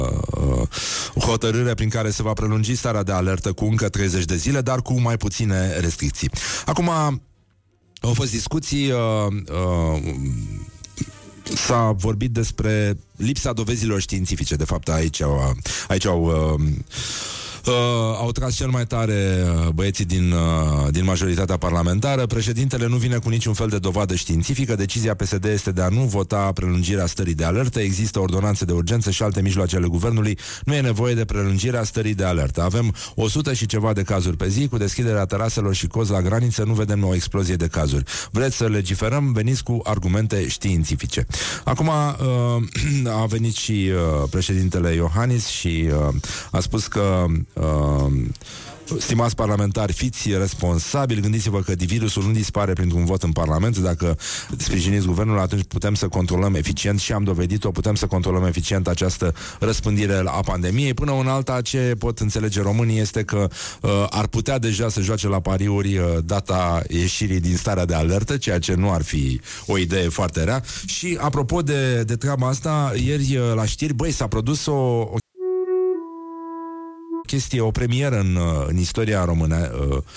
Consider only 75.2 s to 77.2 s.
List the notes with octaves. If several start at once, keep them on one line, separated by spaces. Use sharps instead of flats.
F#4
F#4
E4
E4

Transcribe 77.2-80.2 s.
chestie, o premieră în, uh, în istoria române, uh,